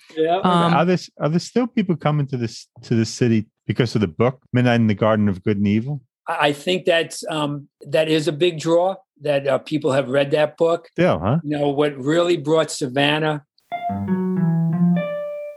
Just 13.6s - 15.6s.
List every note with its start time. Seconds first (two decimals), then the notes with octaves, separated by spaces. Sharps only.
13.72 F5
13.89 G2
14.08 F#3
14.37 E3
14.73 F3
14.96 D5